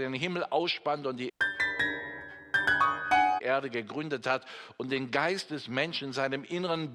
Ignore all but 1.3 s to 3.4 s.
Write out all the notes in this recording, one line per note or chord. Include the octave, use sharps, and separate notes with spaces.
G6 A6
A6 B6
G#6 A#6
G6 A6
F#6 G#6
C#6 D#6
F#5 G#5